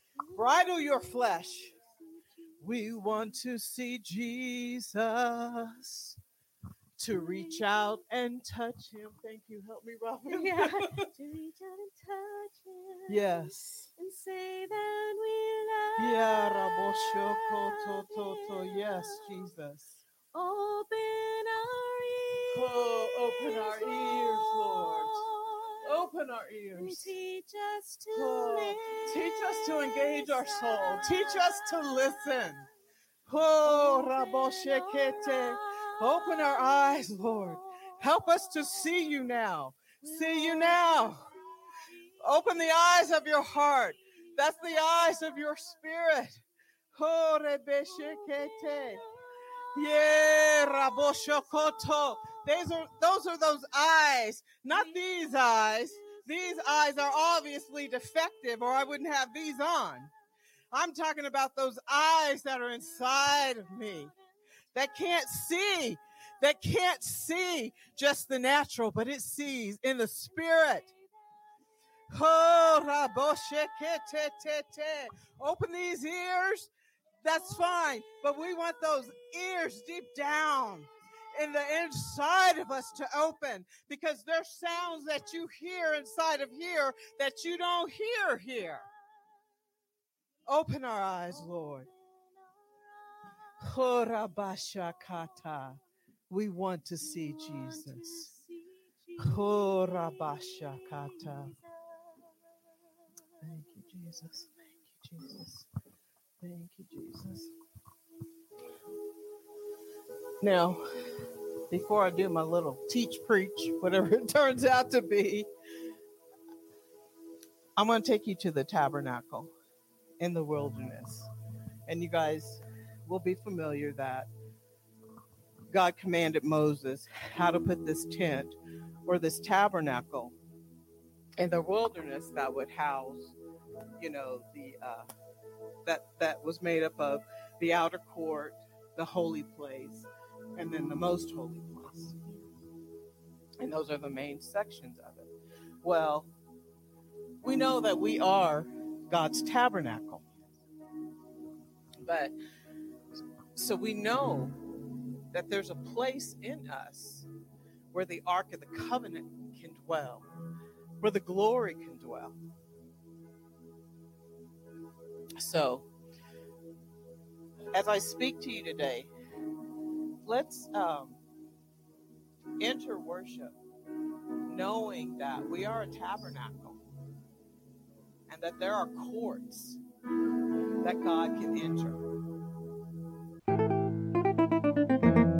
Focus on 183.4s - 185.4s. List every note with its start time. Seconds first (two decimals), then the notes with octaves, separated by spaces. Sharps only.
183.48 A2 E3 G4
183.59 A4
183.70 G4
184.15 F4
184.25 G4
184.39 E4
184.52 E4
184.64 D4
184.76 D4
184.90 C4
185.02 F2 A#3
185.06 E3
185.16 A#3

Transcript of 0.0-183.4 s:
Bridle your flesh. We want to see Jesus. To reach out and touch him. Thank you. Help me, Robin. Yeah. to reach out and touch him. yes. And say that we love Yeah, Rabosho Koto. Yes. Jesus. Open our ears. Oh, open our ears, Lord. Lord. Open our ears. Teach us to Oh, teach us to engage our soul. Teach us to listen. Oh, Raboshekete. Open our eyes, Lord. Help us to see you now. See you now. Open the eyes of your heart. That's the eyes of your spirit. Those are those are those eyes, not these eyes. These eyes are obviously defective, or I wouldn't have these on. I'm talking about those eyes that are inside of me that can't see, that can't see just the natural, but it sees in the spirit. Oh, Open these ears. That's fine, but we want those ears deep down in the inside of us to open because there's sounds that you hear inside of here that you don't hear here. Open our eyes, Lord. Horabashakata. We want to see Jesus. Horabashakata. Thank you, Jesus. Thank you, Jesus. Thank you, Jesus. Now, before I do my little teach, preach, whatever it turns out to be, I'm going to take you to the tabernacle in the wilderness. And you guys will be familiar that God commanded Moses how to put this tent or this tabernacle in the wilderness that would house, you know, the uh, that that was made up of the outer court, the holy place, and then the most holy place. And those are the main sections of it. Well, we know that we are God's tabernacle. But so we know that there's a place in us where the Ark of the Covenant can dwell, where the glory can dwell. So, as I speak to you today, let's um, enter worship knowing that we are a tabernacle and that there are courts that God can enter.